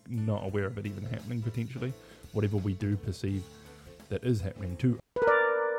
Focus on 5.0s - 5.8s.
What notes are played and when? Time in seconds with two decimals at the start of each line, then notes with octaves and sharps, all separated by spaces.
5.16 B4
5.22 A#4
5.27 D5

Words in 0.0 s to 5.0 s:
not aware of it even happening potentially. Whatever we do perceive that is happening to